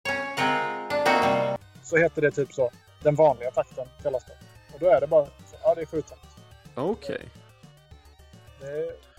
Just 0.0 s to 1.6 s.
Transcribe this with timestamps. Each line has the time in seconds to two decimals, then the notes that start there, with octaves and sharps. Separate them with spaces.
0.05 C#4 C#5
0.37 G#3 C4 F4 A#4 F#5
0.90 D4
1.05 A#3 C4 D#4 F#4
1.22 C3 G3